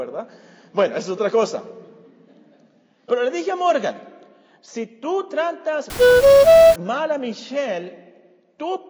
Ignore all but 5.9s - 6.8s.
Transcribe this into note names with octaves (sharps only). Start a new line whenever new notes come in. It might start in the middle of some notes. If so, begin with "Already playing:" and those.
B4
C#5
E5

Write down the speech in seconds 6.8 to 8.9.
mal a Michelle, tu